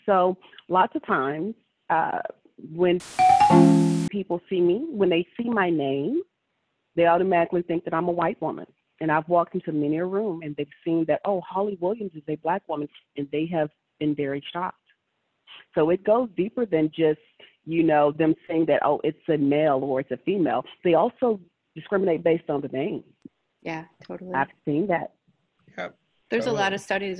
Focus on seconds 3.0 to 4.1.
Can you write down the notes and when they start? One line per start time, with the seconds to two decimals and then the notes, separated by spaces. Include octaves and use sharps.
3.19 F#5
3.29 G5
3.40 G#5
3.50 E3 G#3 C#4 F4 A5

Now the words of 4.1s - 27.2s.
people see me, when they see my name, they automatically think that I'm a white woman. And I've walked into many a room and they've seen that, oh, Holly Williams is a black woman, and they have been very shocked. So it goes deeper than just, you know, them saying that, oh, it's a male or it's a female. They also discriminate based on the name. Yeah, totally. I've seen that. Yep. There's totally. a lot of studies